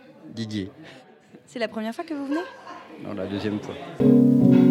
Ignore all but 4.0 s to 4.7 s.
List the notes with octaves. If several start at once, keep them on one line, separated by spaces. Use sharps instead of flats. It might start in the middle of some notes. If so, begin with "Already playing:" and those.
Already playing: C#3 G#3 B3 A#4
C#3 F#3 B3